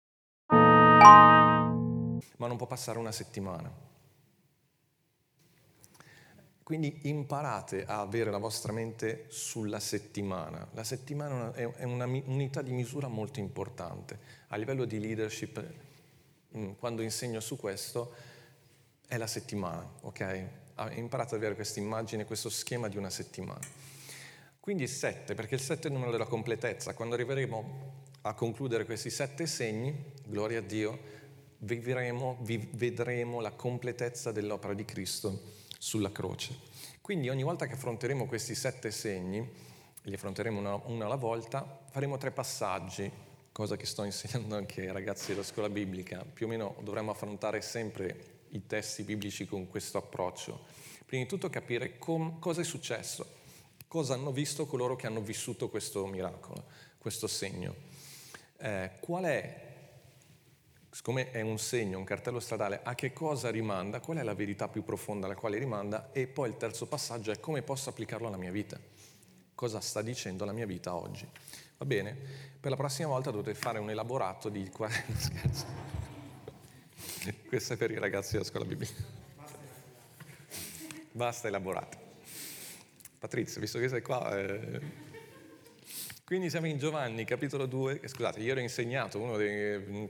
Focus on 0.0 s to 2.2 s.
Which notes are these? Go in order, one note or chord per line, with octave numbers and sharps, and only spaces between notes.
E2 A#2 D#4 A4
G#5 C6